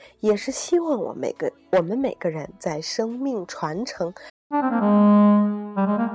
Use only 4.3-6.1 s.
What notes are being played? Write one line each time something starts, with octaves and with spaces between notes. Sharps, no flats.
D4
C4
A#3
G#3
G3
G#3
A#3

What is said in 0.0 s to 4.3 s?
也是希望我每个我们每个人在生命传承